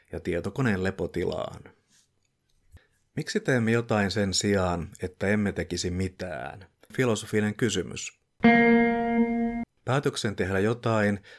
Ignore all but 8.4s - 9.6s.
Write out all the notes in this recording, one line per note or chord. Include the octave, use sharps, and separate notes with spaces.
A#3